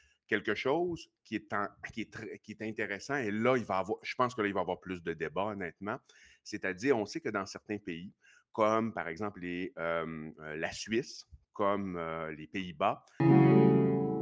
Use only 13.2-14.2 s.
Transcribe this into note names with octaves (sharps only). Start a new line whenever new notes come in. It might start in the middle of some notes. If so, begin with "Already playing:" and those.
Already playing: C#3 E3
F#3 G#3
G3 A3